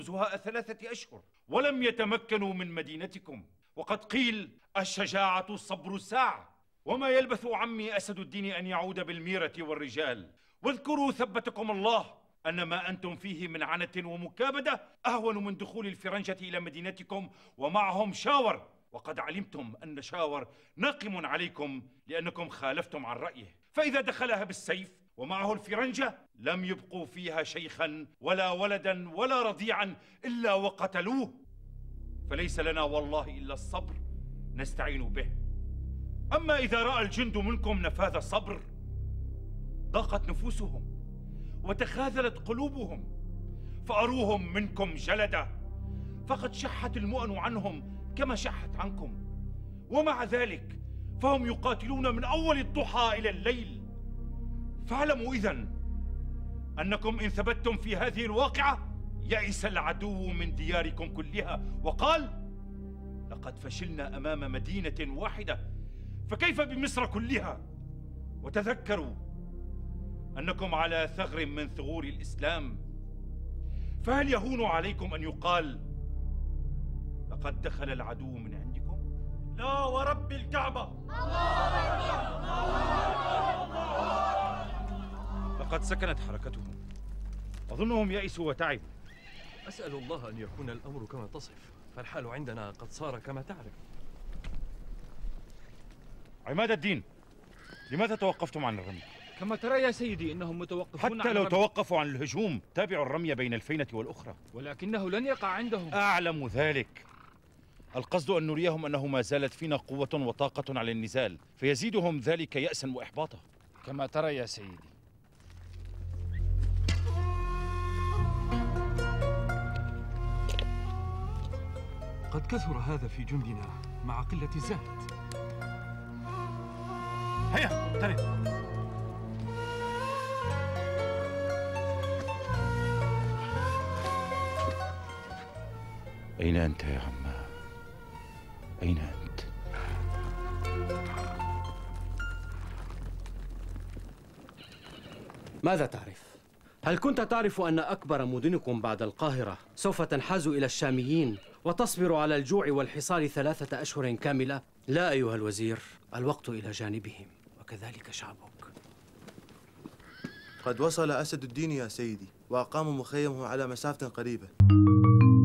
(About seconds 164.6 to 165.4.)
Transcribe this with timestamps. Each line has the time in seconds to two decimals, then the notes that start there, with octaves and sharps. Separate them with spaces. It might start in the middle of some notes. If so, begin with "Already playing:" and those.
Already playing: G2
164.70 D#4
164.87 A#2
165.04 A#2
165.21 C4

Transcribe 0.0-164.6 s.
زهاء ثلاثة أشهر ولم يتمكنوا من مدينتكم. وقد قيل الشجاعة الصبر الساعة. وما يلبث عمي أسد الدين أن يعود بالميرة والرجال. واذكروا ثبتكم الله أن ما أنتم فيه من عنة ومكابدة أهون من دخول الفرنجة إلى مدينتكم ومعهم شاور. وقد علمتم أن شاور ناقم عليكم لأنكم خالفتم عن رأيه. فإذا دخلها بالسيف ومعه الفرنجة لم يبقوا فيها شيخا ولا ولدا ولا رضيعا إلا وقتلوه. فليس لنا والله إلا الصبر نستعين به. أما إذا رأى الجند منكم نفاذ الصبر ضاقت نفوسهم وتخاذلت قلوبهم. فأروهم منكم جلدة فقد شحت المؤن عنهم كما شحت عنكم. ومع ذلك فهم يقاتلون من أول الضحى إلى الليل. فاعلموا إذن أنكم إن ثبتتم في هذه الواقعة يئس العدو من دياركم كلها. وقال لقد فشلنا أمام مدينة واحدة فكيف بمصر كلها؟ وتذكروا أنكم على ثغر من ثغور الإسلام. فهل يهون عليكم أن يقال لقد دخل العدو من عندكم لا ورب الكعبة. لقد سكنت حركتهم. أظنهم يئسوا وتعبوا. أسأل الله أن يكون الأمر كما تصف. فالحال عندنا قد صار كما تعرف. عماد الدين لماذا توقفتم عن الرمي؟ كما ترى يا سيدي إنهم متوقفون حتى عن لو الرمي. توقفوا عن الهجوم تابعوا الرمي بين الفينة والأخرى. ولكنه لن يقع عندهم. أعلم ذلك. القصد أن نريهم أنه ما زالت فينا قوة وطاقة على النزال فيزيدهم ذلك يأسا وإحباطا. كما ترى يا سيدي. قد كثر هذا في جندنا مع قلة الزاد هيا اقترب أين أنت يا عماه؟ أين أنت؟ ماذا تعرف؟ هل كنت تعرف أن أكبر مدنكم بعد القاهرة سوف تنحاز إلى الشاميين وتصبر على الجوع والحصار ثلاثة أشهر كاملة؟ لا أيها الوزير الوقت إلى جانبهم وكذلك شعبك. قد وصل أسد الدين يا سيدي وأقاموا مخيمه على مسافة قريبة.